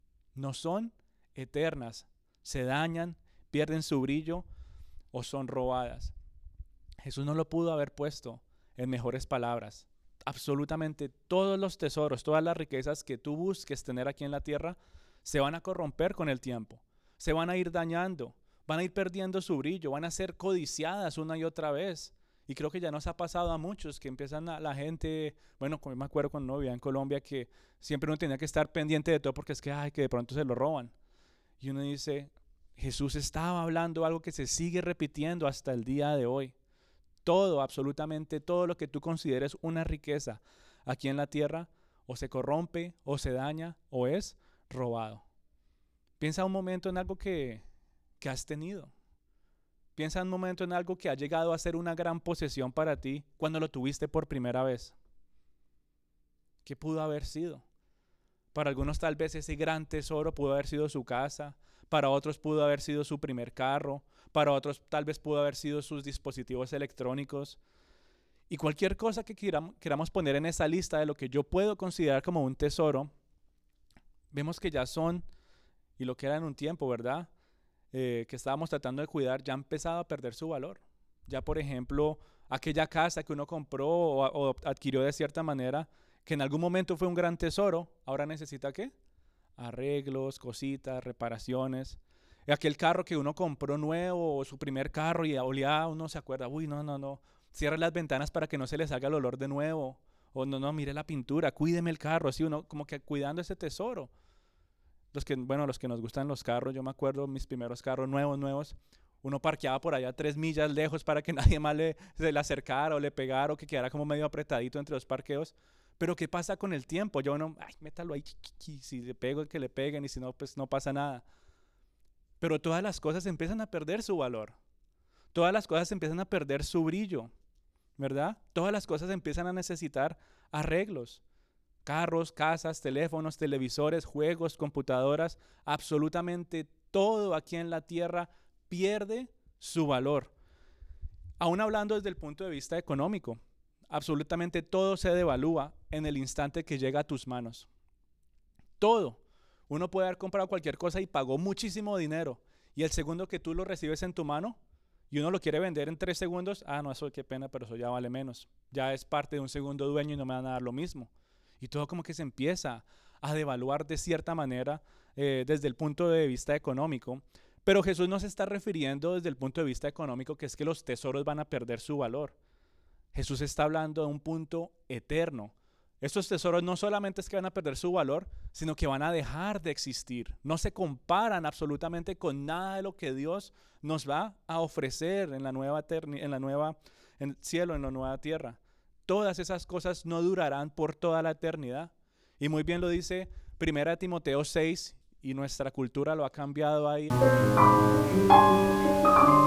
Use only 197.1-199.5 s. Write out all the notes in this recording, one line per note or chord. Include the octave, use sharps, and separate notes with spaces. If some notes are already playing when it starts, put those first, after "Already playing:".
Already playing: B2
C4
G#2
G#2 B5 D6
G#2
D4
G3
D4 G#5 C6
G3
D4
D4
D4 D#6
D6
D3
C6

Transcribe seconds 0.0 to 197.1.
No son eternas, se dañan, pierden su brillo o son robadas. Jesús no lo pudo haber puesto en mejores palabras. Absolutamente todos los tesoros, todas las riquezas que tú busques tener aquí en la tierra, se van a corromper con el tiempo, se van a ir dañando, van a ir perdiendo su brillo, van a ser codiciadas una y otra vez. Y creo que ya nos ha pasado a muchos que empiezan a la gente, bueno, como me acuerdo cuando no vivía en Colombia, que siempre uno tenía que estar pendiente de todo porque es que, ay, que de pronto se lo roban. Y uno dice, Jesús estaba hablando algo que se sigue repitiendo hasta el día de hoy. Todo, absolutamente todo lo que tú consideres una riqueza aquí en la tierra, o se corrompe, o se daña, o es robado. Piensa un momento en algo que, que has tenido. Piensa un momento en algo que ha llegado a ser una gran posesión para ti cuando lo tuviste por primera vez. ¿Qué pudo haber sido? Para algunos tal vez ese gran tesoro pudo haber sido su casa, para otros pudo haber sido su primer carro, para otros tal vez pudo haber sido sus dispositivos electrónicos. Y cualquier cosa que queramos poner en esa lista de lo que yo puedo considerar como un tesoro, vemos que ya son, y lo que era en un tiempo, ¿verdad? Eh, que estábamos tratando de cuidar ya ha empezado a perder su valor. Ya, por ejemplo, aquella casa que uno compró o, adquirió de cierta manera, que en algún momento fue un gran tesoro, ahora necesita qué? Arreglos, cositas, reparaciones. Aquel carro que uno compró nuevo o su primer carro y olía, uno se acuerda, uy, no, no, no, cierre las ventanas para que no se le salga el olor de nuevo. O no, no, mire la pintura, cuídeme el carro, así uno como que cuidando ese tesoro los que, bueno, los que nos gustan los carros, yo me acuerdo mis primeros carros nuevos, nuevos, uno parqueaba por allá tres millas lejos para que nadie más le, se le acercara o le pegara o que quedara como medio apretadito entre los parqueos. Pero ¿qué pasa con el tiempo? Yo no, ay, métalo ahí, si le pego, que le peguen y si no, pues no pasa nada. Pero todas las cosas empiezan a perder su valor. Todas las cosas empiezan a perder su brillo, ¿verdad? Todas las cosas empiezan a necesitar arreglos carros, casas, teléfonos, televisores, juegos, computadoras, absolutamente todo aquí en la tierra pierde su valor. Aún hablando desde el punto de vista económico, absolutamente todo se devalúa en el instante que llega a tus manos. Todo. Uno puede haber comprado cualquier cosa y pagó muchísimo dinero. Y el segundo que tú lo recibes en tu mano y uno lo quiere vender en tres segundos, ah, no, eso qué pena, pero eso ya vale menos. Ya es parte de un segundo dueño y no me van a dar lo mismo. Y todo como que se empieza a devaluar de cierta manera eh, desde el punto de vista económico. Pero Jesús no se está refiriendo desde el punto de vista económico, que es que los tesoros van a perder su valor. Jesús está hablando de un punto eterno. Estos tesoros no solamente es que van a perder su valor, sino que van a dejar de existir. No se comparan absolutamente con nada de lo que Dios nos va a ofrecer en la nueva, en la nueva cielo, en la nueva tierra. Todas esas cosas no durarán por toda la eternidad. Y muy bien lo dice Primera Timoteo 6 y nuestra cultura lo ha cambiado ahí